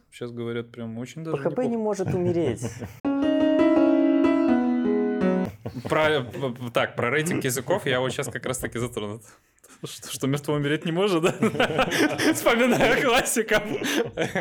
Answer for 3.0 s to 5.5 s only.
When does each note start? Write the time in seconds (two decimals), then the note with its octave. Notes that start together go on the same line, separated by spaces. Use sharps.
3.05 C#4
3.22 D#4
3.40 D#4
3.59 E4
3.76 C#4
4.24 E4
4.48 B3
4.85 G#3
5.21 F#3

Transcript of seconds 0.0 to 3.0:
Сейчас говорят прям очень даже PHP не может умереть.